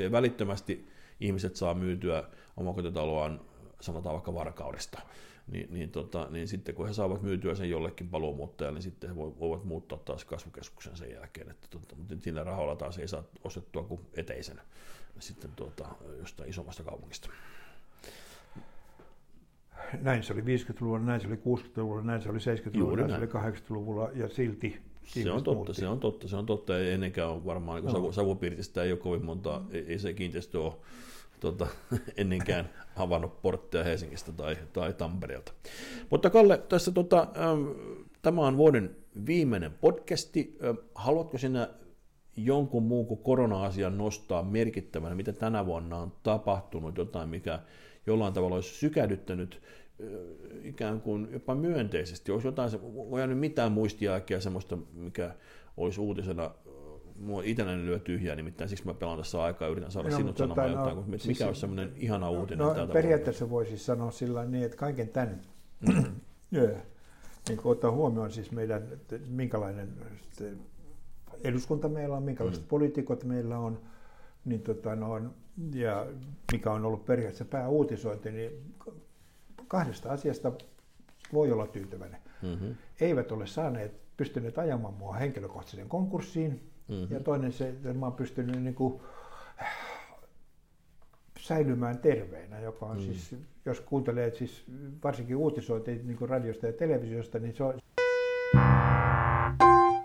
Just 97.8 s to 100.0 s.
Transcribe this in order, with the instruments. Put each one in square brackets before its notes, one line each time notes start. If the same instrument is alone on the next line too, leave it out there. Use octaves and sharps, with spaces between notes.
[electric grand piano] B4
[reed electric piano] C2 [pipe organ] F2 A#2
[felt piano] F4 C6 [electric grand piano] G5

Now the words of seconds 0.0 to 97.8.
ei välittömästi ihmiset saa myytyä omakotitaloaan sanotaan vaikka varkaudesta, niin, niin, tota, niin sitten kun he saavat myytyä sen jollekin paluumuuttajalle, niin sitten he voivat muuttaa taas kasvukeskuksen sen jälkeen. Että, tota, mutta sillä rahalla taas ei saa ostettua kuin eteisen sitten tuota, jostain isommasta kaupungista. Näin se oli 50-luvulla, näin se oli 60-luvulla, näin se oli 70-luvulla, näin, näin se oli 80-luvulla ja silti se on totta, muutti. se on totta, se on totta. Ennenkään ole varmaan, niin no. Savupirtistä ei ole kovin monta, ei, ei se kiinteistö ole tota, ennenkään havannut portteja Helsingistä tai, tai Tampereelta. Mutta Kalle, tässä tota, ähm, tämä on vuoden viimeinen podcasti. Ähm, haluatko sinä jonkun muun kuin korona-asian nostaa merkittävänä, mitä tänä vuonna on tapahtunut, jotain, mikä jollain tavalla olisi sykähdyttänyt äh, ikään kuin jopa myönteisesti. Olisi jotain, voi jäänyt mitään muistiaikia semmoista, mikä olisi uutisena mua itselläni lyö tyhjää, nimittäin siksi mä pelaan tässä aikaa ja yritän saada no, sinut tota, sanomaan no, jotain, no, mikä siis, olisi semmoinen ihana uutinen. No, tältä periaatteessa voisi siis sanoa sillä niin, että kaiken tämän, yeah, niin ottaa huomioon siis meidän, että minkälainen eduskunta meillä on, minkälaiset mm. poliitikot meillä on, niin tota, no, ja mikä on ollut periaatteessa pääuutisointi, niin kahdesta asiasta voi olla tyytyväinen. Mm-hmm. Eivät ole saaneet, pystyneet ajamaan mua henkilökohtaiseen konkurssiin, Mm-hmm. Ja toinen se, että mä oon pystynyt niin kuin, säilymään terveenä, joka on mm. siis, jos kuuntelee siis varsinkin uutisointia niin kuin radiosta ja televisiosta, niin se on,